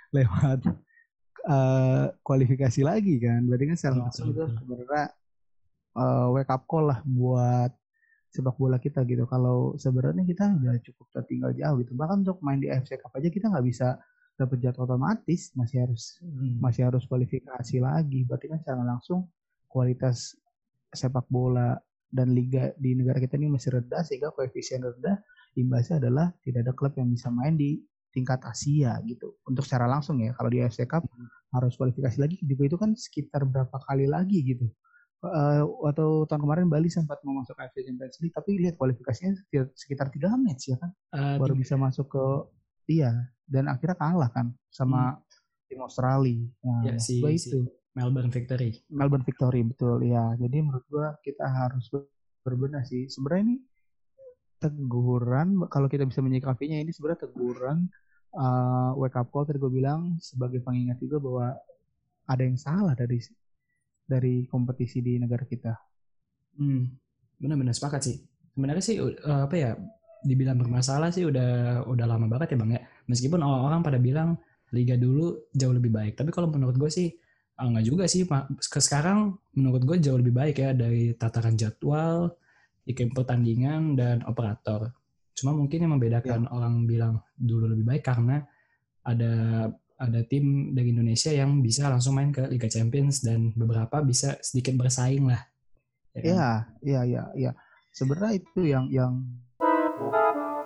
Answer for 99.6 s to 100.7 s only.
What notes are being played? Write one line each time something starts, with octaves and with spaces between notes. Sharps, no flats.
D#4 E4 B4 C5 E5 B5
A#2 C#3
E4 G#4 A4 F5 D#6
D4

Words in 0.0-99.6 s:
lewat uh, kualifikasi lagi kan. Berarti kan salah satu itu sebenarnya uh, wake up call lah buat sepak bola kita gitu. Kalau sebenarnya kita udah cukup tertinggal jauh gitu. Bahkan untuk main di AFC Cup aja kita nggak bisa dapat jadwal otomatis, masih harus hmm. masih harus kualifikasi lagi. Berarti kan secara langsung kualitas sepak bola dan liga di negara kita ini masih rendah sehingga koefisien rendah imbasnya adalah tidak ada klub yang bisa main di tingkat Asia gitu. Untuk secara langsung ya kalau di AFC Cup hmm. harus kualifikasi lagi. Juga itu kan sekitar berapa kali lagi gitu. Uh, atau tahun kemarin Bali sempat mau masuk AFC Champions League tapi lihat kualifikasinya sekitar tiga match ya kan? Uh, baru bisa masuk ke iya dan akhirnya kalah kan sama hmm. tim Australia. Nah, ya, si, itu si Melbourne Victory. Melbourne Victory betul. Ya jadi menurut gua kita harus berbenah sih. Sebenarnya ini teguran kalau kita bisa menyikapinya ini sebenarnya teguran uh, wake up call tadi gue bilang sebagai pengingat juga bahwa ada yang salah dari dari kompetisi di negara kita. Hmm, benar-benar sepakat sih. Sebenarnya sih uh, apa ya dibilang bermasalah sih udah udah lama banget ya bang ya. Meskipun orang-orang pada bilang liga dulu jauh lebih baik, tapi kalau menurut gue sih uh, nggak juga sih. Ke sekarang menurut gue jauh lebih baik ya dari tataran jadwal, iklim pertandingan dan operator. Cuma mungkin yang membedakan ya. orang bilang dulu lebih baik karena ada ada tim dari Indonesia yang bisa langsung main ke Liga Champions dan beberapa bisa sedikit bersaing lah. Iya, iya, iya, iya. Sebenarnya itu yang yang